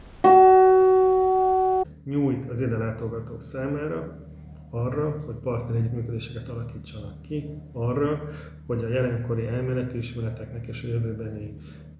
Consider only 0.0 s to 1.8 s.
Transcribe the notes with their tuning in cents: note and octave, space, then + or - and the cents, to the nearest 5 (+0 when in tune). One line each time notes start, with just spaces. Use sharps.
F#4 +25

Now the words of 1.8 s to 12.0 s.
nyújt az ide látogatók számára, arra, hogy partner együttműködéseket alakítsanak ki, arra, hogy a jelenkori elméleti ismereteknek és a jövőbeni